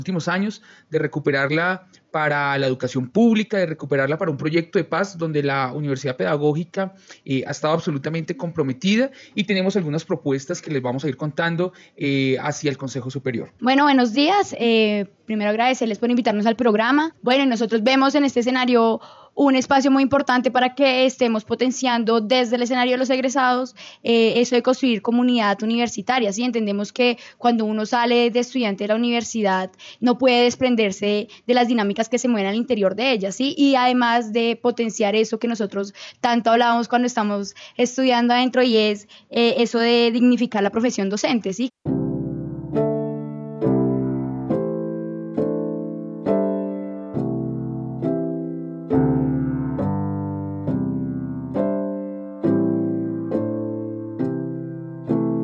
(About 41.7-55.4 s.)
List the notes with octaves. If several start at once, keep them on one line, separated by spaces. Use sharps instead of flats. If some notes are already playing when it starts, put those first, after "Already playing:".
D2 C3 E3 G3 C4
D3 A3 D4 A4 E5
C2 C3 G3 E4 A4
E3 A3 E4 G4 C5
E3 A3 D4 A4 C5
G3 D4 A4 C5 E5
C2 C3 E3 A3
E3 C4 G4 E5
D2 C3 E3 C4 A4
G2 D3 G3
E2 C3 G3
G3 D4 C5 E5
A2 E3 G3 C4 G4
A2 A3 D4 A4 C5
C3 E3 C4 G4
C3 E3 A3